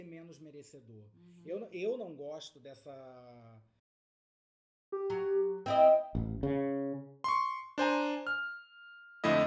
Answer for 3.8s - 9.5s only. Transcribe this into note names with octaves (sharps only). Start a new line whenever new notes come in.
G4
F#3
C4 E4 D#5 G5
A1
C#3
C6 C#6
D4 C5 G#5 A#5
F6
F2 D3 A3 E4 D#5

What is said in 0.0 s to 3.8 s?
menos merecedor. Uhum. Eu, não- eu não gosto dessa